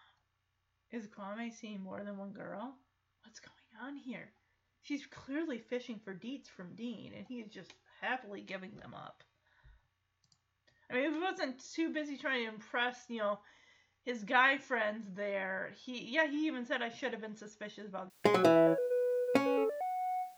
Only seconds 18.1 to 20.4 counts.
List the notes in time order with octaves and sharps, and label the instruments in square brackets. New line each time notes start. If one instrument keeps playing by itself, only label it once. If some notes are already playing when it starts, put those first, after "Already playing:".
[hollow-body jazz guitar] G#3
F#3
[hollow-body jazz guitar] E3 [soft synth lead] E5
[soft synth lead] E5
C#5
B4
B4
B4
[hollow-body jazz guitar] C#4 [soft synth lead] C#5
[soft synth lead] B4
A4
D5
F#5